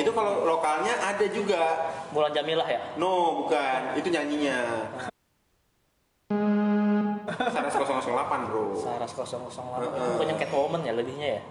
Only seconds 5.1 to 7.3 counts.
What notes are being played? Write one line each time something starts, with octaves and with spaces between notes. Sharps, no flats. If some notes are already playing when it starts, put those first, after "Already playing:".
G#3